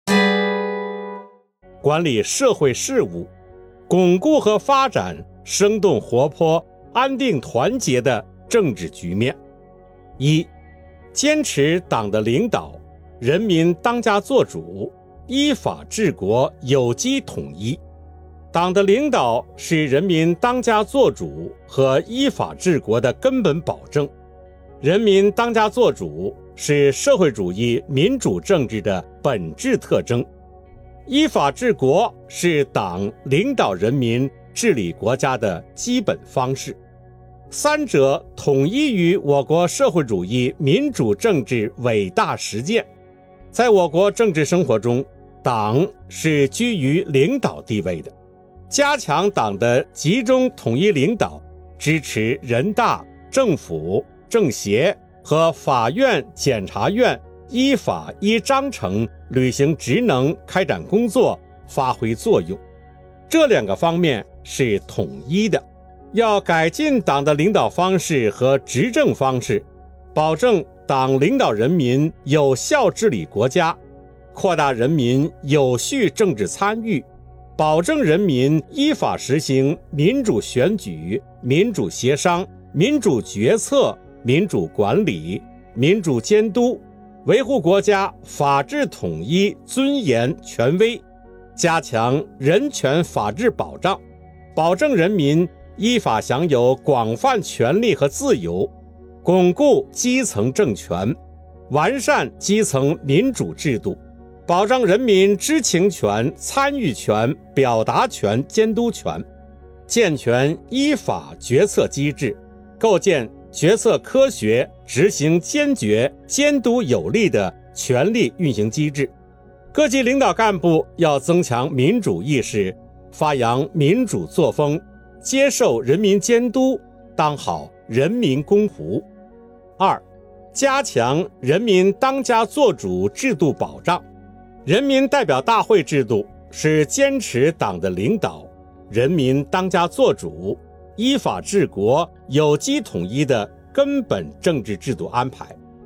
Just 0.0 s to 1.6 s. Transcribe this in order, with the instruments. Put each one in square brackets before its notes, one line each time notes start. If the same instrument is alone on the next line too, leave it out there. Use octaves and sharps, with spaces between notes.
[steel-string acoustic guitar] G3 G#4 B4 F#5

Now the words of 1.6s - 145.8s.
管理社会事务，巩固和发展生动活泼、安定团结的政治局面。一、坚持党的领导，人民当家作主，依法治国，有机统一。党的领导是人民当家作主和依法治国的根本保证，人民当家作主是社会主义民主政治的本质特征，依法治国是党领导人民治理国家的基本方式，三者统一于我国社会主义民主政治伟大实践。在我国政治生活中，党是居于领导地位的。加强党的集中统一领导，支持人大、政府、政协和法院、检察院依法依章程履行职能、开展工作、发挥作用。这两个方面是统一的。要改进党的领导方式和执政方式，保证党领导人民有效治理国家，扩大人民有序政治参与。保证人民依法实行民主选举、民主协商、民主决策、民主管理、民主监督，维护国家法治统一、尊严、权威，加强人权法治保障，保证人民依法享有广泛权利和自由，巩固基层政权，完善基层民主制度。保障人民知情权、参与权、表达权、监督权，健全依法决策机制，构建决策科学、执行坚决、监督有力的权力运行机制。各级领导干部要增强民主意识，发扬民主作风，接受人民监督，当好人民公仆。二、加强人民当家作主制度保障。人民代表大会制度是坚持党的领导、人民当家作主、依法治国、有机统一的根本政治制度安排，